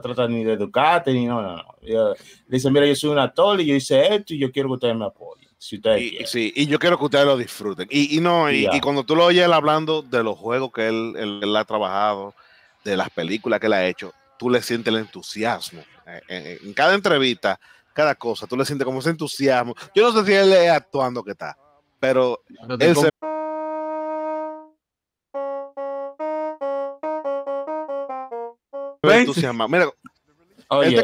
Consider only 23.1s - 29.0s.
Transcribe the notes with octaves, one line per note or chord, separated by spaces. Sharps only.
D#4
C#4
C#4
D#4
C#4
D#4
C#4
C#4
D#4
C#4
C4
A#3
C#4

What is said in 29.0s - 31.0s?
ve entusiasmado. Mira, él te